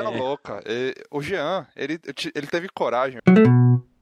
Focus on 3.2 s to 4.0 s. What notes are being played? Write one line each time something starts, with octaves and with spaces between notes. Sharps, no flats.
F#3
A3
B2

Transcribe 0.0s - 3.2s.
vida louca. E, o Jean, ele, ele teve coragem.